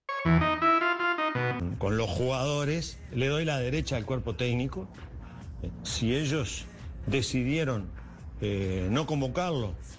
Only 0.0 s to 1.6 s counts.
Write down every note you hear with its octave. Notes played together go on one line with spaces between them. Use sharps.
C#5
E2
D#4
E4
F4
F4
D#4
B2